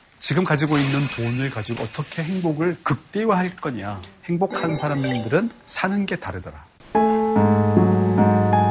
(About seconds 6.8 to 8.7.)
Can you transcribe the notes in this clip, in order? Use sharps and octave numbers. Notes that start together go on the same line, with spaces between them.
A3 G#5
G#2
F#3
G#2
G#5